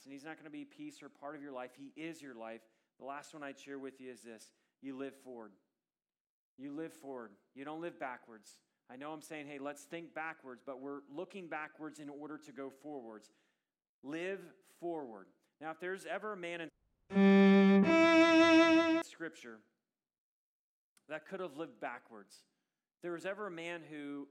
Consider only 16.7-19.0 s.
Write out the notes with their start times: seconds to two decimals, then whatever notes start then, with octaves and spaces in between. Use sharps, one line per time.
17.14 G3
17.87 E4